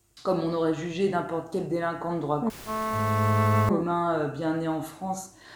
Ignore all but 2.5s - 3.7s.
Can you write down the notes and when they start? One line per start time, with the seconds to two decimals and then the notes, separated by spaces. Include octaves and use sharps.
2.68 A3
2.92 G#2